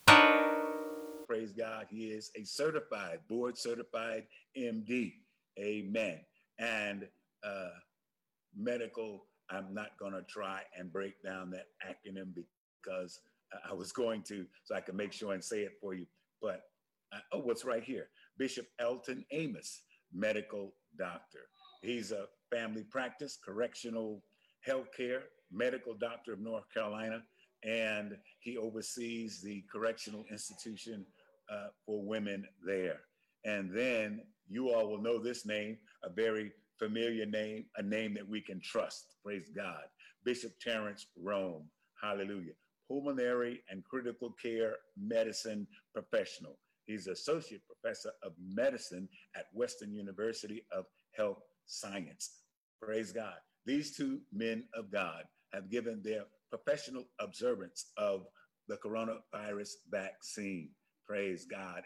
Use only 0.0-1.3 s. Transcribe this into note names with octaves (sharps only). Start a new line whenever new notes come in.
D4 D#4 F#4 A#4 B4 C#5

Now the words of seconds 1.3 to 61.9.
Praise God. He is a certified, board certified MD. Amen. And uh, medical. I'm not going to try and break down that acronym because I was going to, so I can make sure and say it for you. But uh, oh, what's right here? Bishop Elton Amos, medical doctor. He's a family practice, correctional healthcare, medical doctor of North Carolina, and he oversees the correctional institution uh, for women there. And then you all will know this name, a very familiar name, a name that we can trust. Praise God. Bishop Terrence Rome. Hallelujah. Pulmonary and critical care medicine professional. He's associate professor of medicine at Western University of Health Science. Praise God. These two men of God have given their professional observance of the coronavirus vaccine. Praise God.